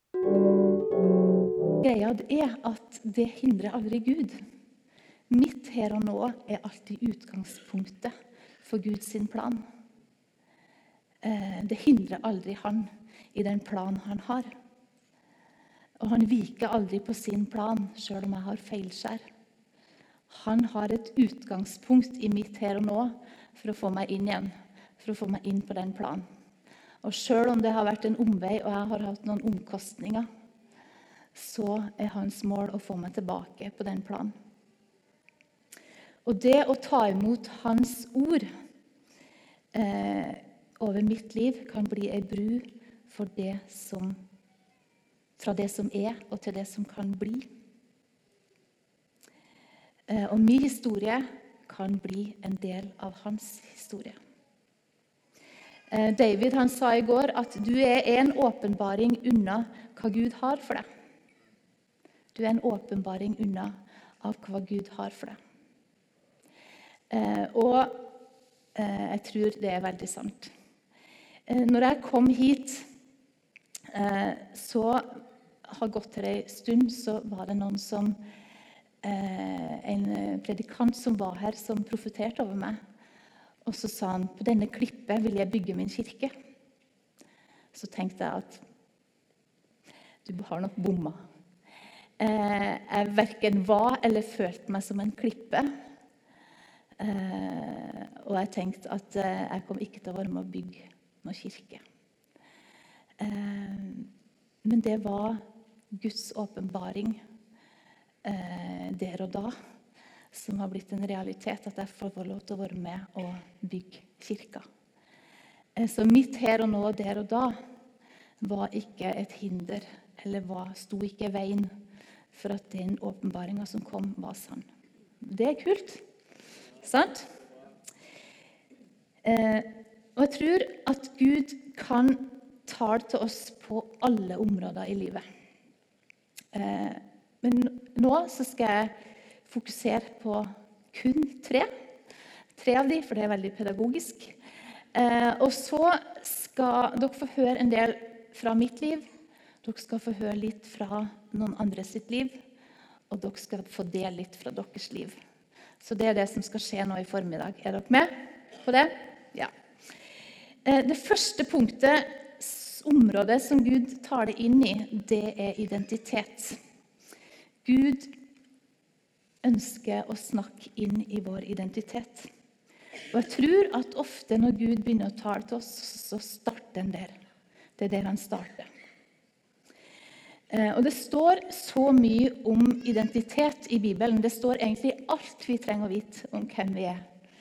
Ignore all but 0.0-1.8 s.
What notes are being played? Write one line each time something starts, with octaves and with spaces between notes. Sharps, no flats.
F#4
E2 D3 G3 G4
F#4
G4
A4
E2 C3 F#3 G4
F#4 A4
D2 C3 E3 G3 D4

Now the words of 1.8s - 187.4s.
greia er at det hindrer aldri Gud. Mitt her og nå er alltid utgangspunktet for Guds plan. Eh, det hindrer aldri han i den planen han har. Og han viker aldri på sin plan, sjøl om jeg har feilskjær. Han har et utgangspunkt i mitt her og nå for å få meg inn igjen, for å få meg inn på den planen. Og sjøl om det har vært en omvei og jeg har hatt noen omkostninger, så er hans mål å få meg tilbake på den planen. Og det å ta imot hans ord eh, over mitt liv kan bli ei bru det som, fra det som er, og til det som kan bli. Eh, og min historie kan bli en del av hans historie. Eh, David han sa i går at du er en åpenbaring unna hva Gud har for deg. Du er en åpenbaring unna av hva Gud har for deg. Eh, og jeg tror det er veldig sant. Når jeg kom hit, så har gått til ei stund, så var det noen som En predikant som var her, som profeterte over meg. Og så sa han på denne klippet vil jeg bygge min kirke. Så tenkte jeg at du har nok bomma. Eh, jeg verken var eller følte meg som en klippe. Eh, og jeg tenkte at eh, jeg kom ikke til å være med å bygge noen kirke. Men det var Guds åpenbaring der og da som har blitt en realitet, at jeg får lov til å være med og bygge kirka. Eh, så mitt her og nå, der og da, var ikke et hinder, eller var, sto ikke i veien for at den åpenbaringa som kom, var sann. Det er kult. Sant? Eh, og jeg tror at Gud kan tale til oss på alle områder i livet. Eh, men nå så skal jeg fokusere på kun tre. Tre av de, for det er veldig pedagogisk. Eh, og så skal dere få høre en del fra mitt liv. Dere skal få høre litt fra noen andre sitt liv. Og dere skal få dele litt fra deres liv. Så det er det som skal skje nå i formiddag. Er dere med på det? Ja. Eh, det første punktet, området som Gud tar det inn i, det er identitet. Gud ønsker å snakke inn i vår identitet. Og jeg tror at ofte når Gud begynner å tale til oss, så starter han der. Det er der han starter. Eh, og Det står så mye om identitet i Bibelen. Det står egentlig alt vi trenger å vite om hvem vi er